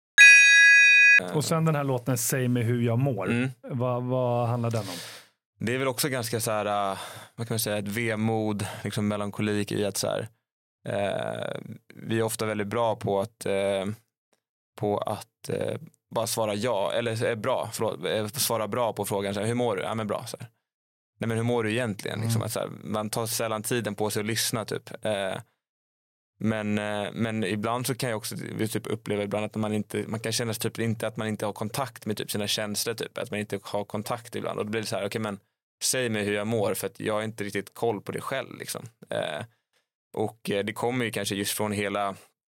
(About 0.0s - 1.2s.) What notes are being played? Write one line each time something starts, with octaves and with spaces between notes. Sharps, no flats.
G#6 B6 D#7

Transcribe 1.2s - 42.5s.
Eh, Och sen den här låten Säg mig hur jag mår. mm. Vad, vad handlar den om? Det är väl också ganska så här, eh, vad kan man säga, ett vemod, liksom melankolik i att så här, eh, vi är ofta väldigt bra på att, eh, på att eh, bara svara ja, eller bra, förlåt, svara bra på frågan, så här, hur mår du? Ja men bra. Så här. Nej men hur mår du egentligen? Liksom, Mm. att, så här, man tar sällan tiden på sig att lyssna typ. Men, men ibland så kan jag också typ uppleva ibland att man inte, man kan känna typ inte att man inte har kontakt med typ sina känslor, typ, att man inte har kontakt ibland. Och då blir det så här, okej men säg mig hur jag mår för att jag har inte riktigt koll på det själv. Liksom. Eh, och eh, det kommer ju kanske just från hela,